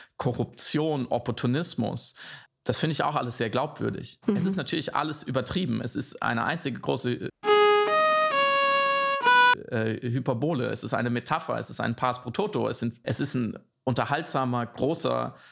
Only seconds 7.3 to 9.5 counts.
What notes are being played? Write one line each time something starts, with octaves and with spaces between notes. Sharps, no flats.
G#4
D#5
C#5
B4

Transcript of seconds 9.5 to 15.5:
äh, Hyperbole. Es ist eine Metapher. Es ist ein Pass pro Toto. Es, sind, es ist ein unterhaltsamer, großer,